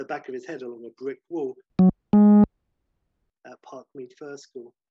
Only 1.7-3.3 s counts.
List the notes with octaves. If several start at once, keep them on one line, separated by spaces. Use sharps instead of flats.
F#3
G#3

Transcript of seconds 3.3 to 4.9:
at Parkmead First School.